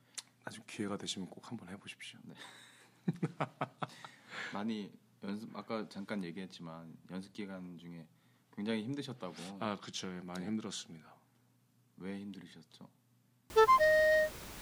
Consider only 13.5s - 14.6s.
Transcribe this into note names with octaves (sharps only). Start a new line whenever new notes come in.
A4
C6
D#5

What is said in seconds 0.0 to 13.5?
나중 기회가 되시면 꼭 한번 해보십시오. 많이 연습 아까 잠깐 얘기했지만 연습 기간 중에 굉장히 힘드셨다고. 아 예, 많이 힘들었습니다. 왜 힘들으셨죠?